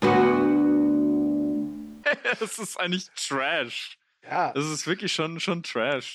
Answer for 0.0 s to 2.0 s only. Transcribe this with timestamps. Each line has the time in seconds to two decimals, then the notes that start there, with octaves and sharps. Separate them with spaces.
0.02 D2 B3 F#4